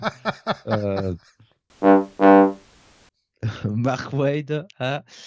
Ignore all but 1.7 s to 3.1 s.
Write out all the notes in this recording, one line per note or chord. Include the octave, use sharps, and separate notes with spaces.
G2
G2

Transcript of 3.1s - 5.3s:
Mark Wade, hein,